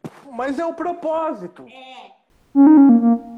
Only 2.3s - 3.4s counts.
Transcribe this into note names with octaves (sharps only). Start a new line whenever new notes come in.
C#4
D#4
C#4
A#3
A#3